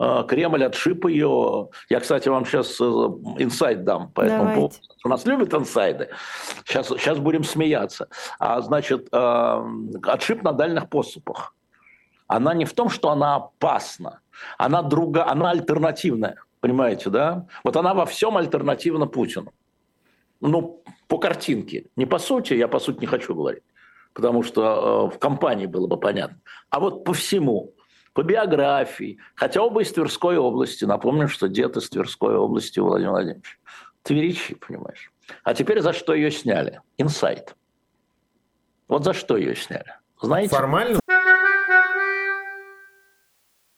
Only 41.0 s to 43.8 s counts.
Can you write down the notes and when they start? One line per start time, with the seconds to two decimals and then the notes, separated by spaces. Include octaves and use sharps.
41.09 F#4
41.26 F#4
41.44 G4
41.69 F#4
41.95 G4